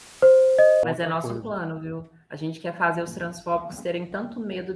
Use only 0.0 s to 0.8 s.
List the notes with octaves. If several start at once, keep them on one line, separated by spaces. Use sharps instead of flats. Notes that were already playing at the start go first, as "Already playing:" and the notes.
C5
D#5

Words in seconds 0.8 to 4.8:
Mas é nosso coisa. plano, viu? A gente quer fazer os transfóbicos terem tanto medo